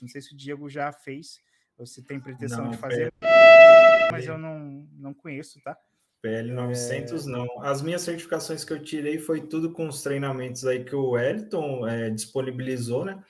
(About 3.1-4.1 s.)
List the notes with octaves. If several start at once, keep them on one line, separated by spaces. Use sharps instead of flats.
E5